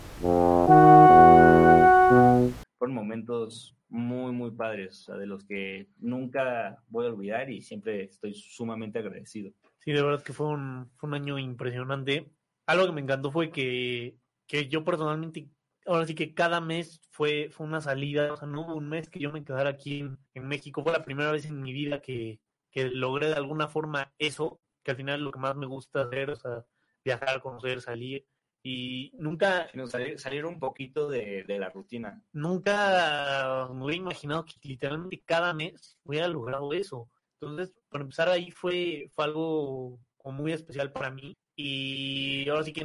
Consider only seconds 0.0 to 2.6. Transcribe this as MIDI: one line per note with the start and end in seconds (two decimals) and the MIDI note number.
0.23 0.65 41
0.68 1.06 51
0.68 2.42 66
0.68 2.42 78
1.09 1.83 40
2.10 2.45 47